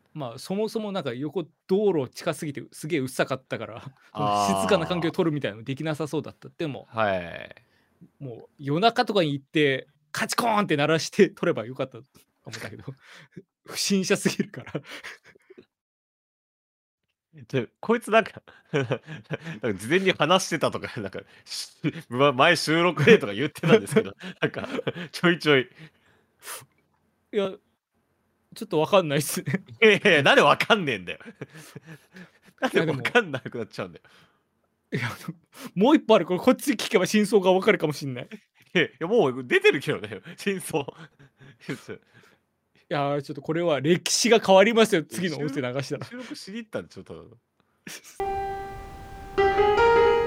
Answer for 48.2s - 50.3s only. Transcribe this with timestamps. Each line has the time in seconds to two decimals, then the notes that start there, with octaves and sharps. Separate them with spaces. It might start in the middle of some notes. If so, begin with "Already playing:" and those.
Already playing: G4
49.38 G4
49.57 G#4
49.77 A#4
49.96 G#4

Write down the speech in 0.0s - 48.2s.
まあ、そもそもなんか横道路近すぎてすげえうっさかったから、静かな環境を取るみたいなのできなさそうだったってもはい。もう夜中とかに行ってカチコーンって鳴らして 取ればよかったと思ったけど不審者すぎるからでこいつ なんか事前に話してたとか、なんか、前収録でとか言ってたんですけど、なんか、ちょいちょい、いやちょっとわかんないっすねいやいやなんでわかんねえんだよ。なんでわかんなくなっちゃうんだよ。いやもう一歩あるこれこっち聞けば真相がわかるかもしんないいいやいや、もう出てるけどね、真相。やーちょっとこれは歴史が変わりますよ次の音声流したら収録しに行ったんでしょ、ただの。